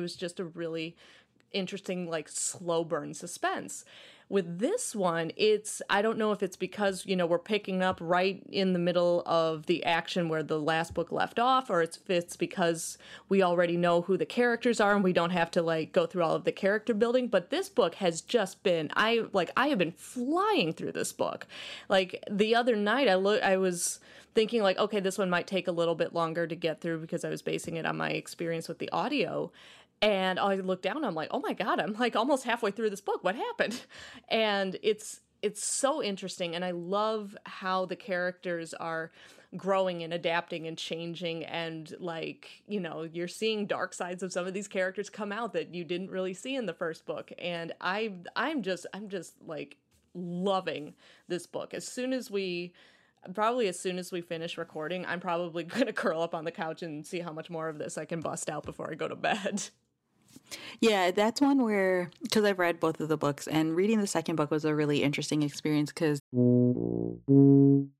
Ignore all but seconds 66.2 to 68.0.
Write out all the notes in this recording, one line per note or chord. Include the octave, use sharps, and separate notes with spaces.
B2
A#1
C#3